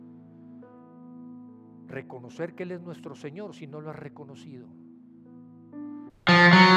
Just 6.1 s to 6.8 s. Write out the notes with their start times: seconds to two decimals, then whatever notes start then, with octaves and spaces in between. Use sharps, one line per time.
6.29 F3
6.53 F#3